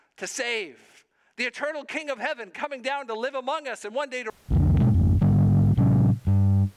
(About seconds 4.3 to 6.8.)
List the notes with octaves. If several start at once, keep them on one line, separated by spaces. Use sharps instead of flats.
C2 F2 D3
G#2 B2 D#3 G#3
G#1 F2
G#2 D3 G3
A2 C3 F#3 C#4
G2